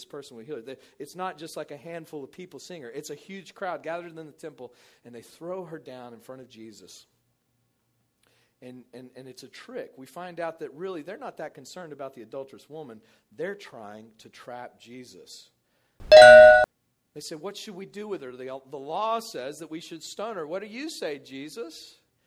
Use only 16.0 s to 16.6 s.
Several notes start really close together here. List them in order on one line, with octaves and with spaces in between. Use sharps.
D#5 F#5 F#6